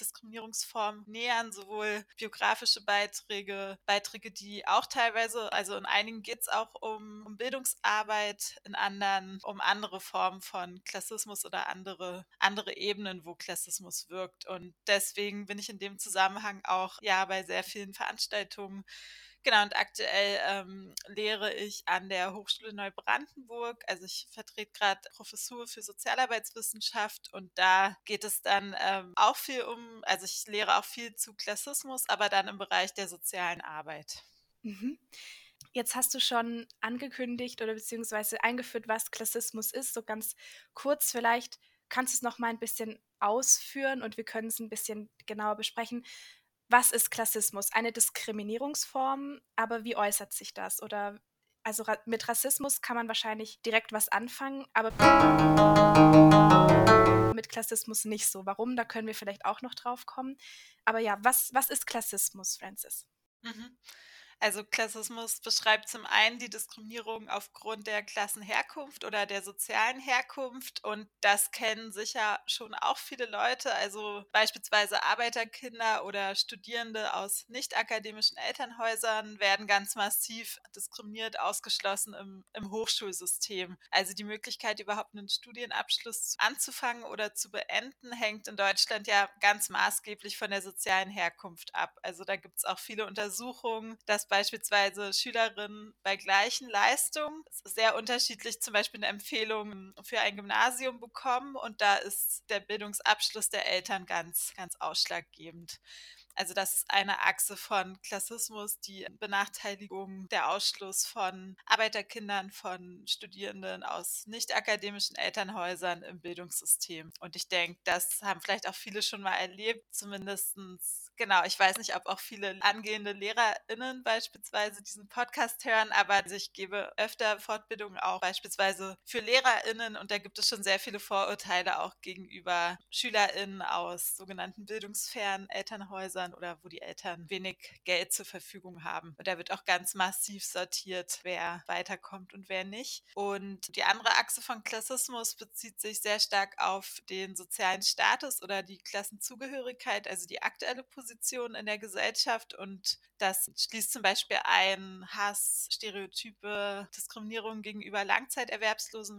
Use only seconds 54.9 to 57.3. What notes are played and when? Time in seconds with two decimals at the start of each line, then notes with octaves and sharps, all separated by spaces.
54.99 G#3 C#4 E4
55.20 D#3
55.38 D#3
55.57 G#3
55.76 G#3
55.95 D#3
56.13 D#3
56.31 G#3
56.50 F#3
56.69 A2
56.87 A3
57.06 A2